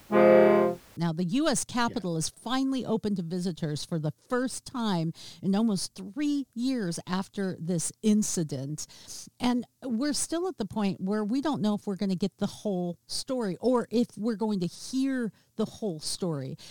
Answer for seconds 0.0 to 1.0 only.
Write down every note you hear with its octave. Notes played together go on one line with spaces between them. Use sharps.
C3 F3 G#3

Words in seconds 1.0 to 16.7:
Now, the U.S. Capitol is finally open to visitors for the first time in almost three years after this incident. And we're still at the point where we don't know if we're going to get the whole story or if we're going to hear the whole story.